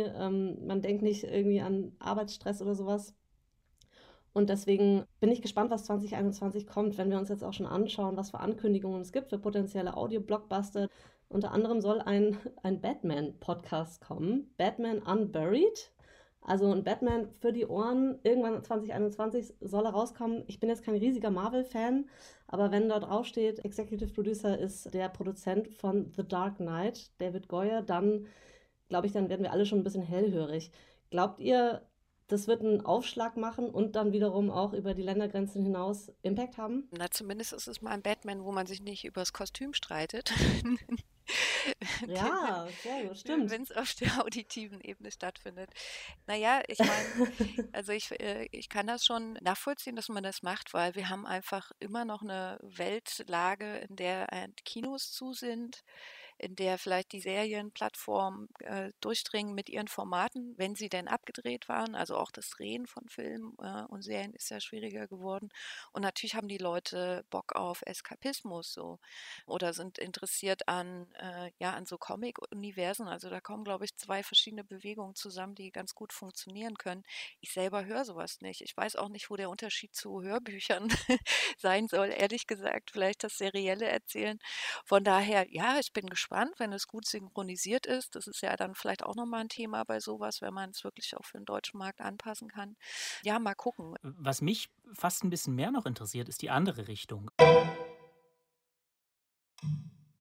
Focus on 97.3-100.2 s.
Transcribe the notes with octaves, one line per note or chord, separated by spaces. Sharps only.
E4 B4 G5